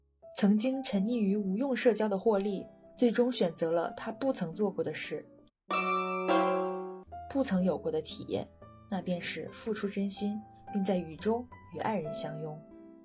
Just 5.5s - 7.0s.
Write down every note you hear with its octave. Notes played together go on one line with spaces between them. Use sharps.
F#3 F#4 D#5 D6 E6
E4 C5 C#5 F5 G5